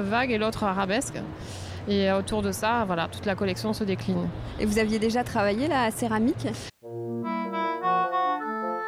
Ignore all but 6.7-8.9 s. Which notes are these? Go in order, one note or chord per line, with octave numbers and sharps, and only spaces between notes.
A#2
A#3
G3 E4
A#2
E4
A#2
F3 F#4
F3
F#4
D4
A3 A4
F3